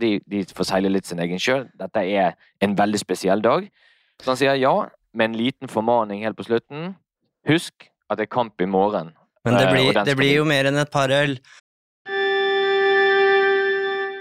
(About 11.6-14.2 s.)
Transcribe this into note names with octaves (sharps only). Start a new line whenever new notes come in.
G4 A6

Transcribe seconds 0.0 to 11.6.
De, de får seile litt sin egen sjø. Dette er en veldig spesiell dag. Så han sier ja, med en liten formaning helt på slutten. Husk at det er kamp i morgen. Men det blir, det blir jo mer enn et par øl.